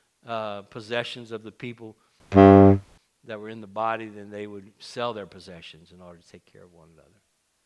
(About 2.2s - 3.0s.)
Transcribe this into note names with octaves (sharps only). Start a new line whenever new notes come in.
G2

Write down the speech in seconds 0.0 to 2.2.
uh, possessions of the people